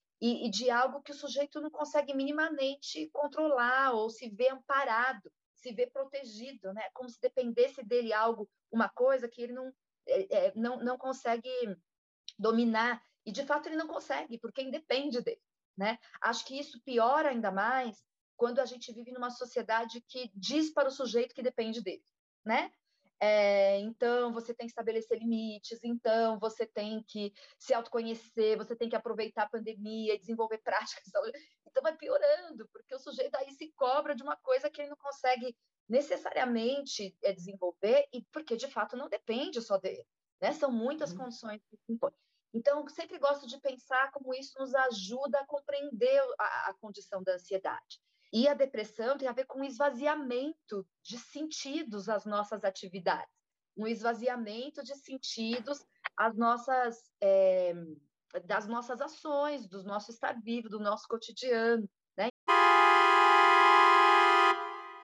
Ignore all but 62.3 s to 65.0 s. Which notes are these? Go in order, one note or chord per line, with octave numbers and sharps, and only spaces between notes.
F4 G4 G#4 G#5 B5 C6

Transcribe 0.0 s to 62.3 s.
E, e, de algo que o sujeito não consegue minimamente controlar ou se vê amparado, se vê protegido, né? Como se dependesse dele algo uma coisa que ele não, é, é, não, não consegue dominar. E, de fato, ele não consegue, porque independe dele. Né? Acho que isso piora ainda mais quando a gente vive numa sociedade que diz para o sujeito que depende dele. Né? É, então, você tem que estabelecer limites, então, você tem que se autoconhecer, você tem que aproveitar a pandemia e desenvolver práticas. Então, vai piorando, porque o sujeito aí se cobra de uma coisa que ele não consegue necessariamente é desenvolver e porque de fato não depende só dele, né? São muitas uhum. condições que se impõem. Então, eu sempre gosto de pensar como isso nos ajuda a compreender a, a condição da ansiedade. E a depressão tem a ver com o esvaziamento de sentidos às nossas atividades, um esvaziamento de sentidos às nossas é, das nossas ações, do nosso estar vivo, do nosso cotidiano, né?